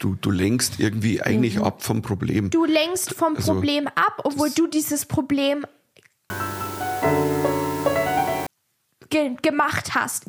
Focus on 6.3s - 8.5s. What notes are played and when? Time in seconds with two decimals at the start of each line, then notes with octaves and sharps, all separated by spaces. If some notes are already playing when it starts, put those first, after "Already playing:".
Already playing: G2 F#6 G6
6.40 E6
6.60 E6
6.81 F#5
7.02 F#2 D3 F#3 E5
7.45 C#5
7.86 C#5
7.96 E5
8.06 F#5
8.17 G5
8.27 E5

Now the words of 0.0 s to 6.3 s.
Du, du lenkst irgendwie eigentlich ab vom Problem. du lenkst vom Also, Problem ab, obwohl du dieses Problem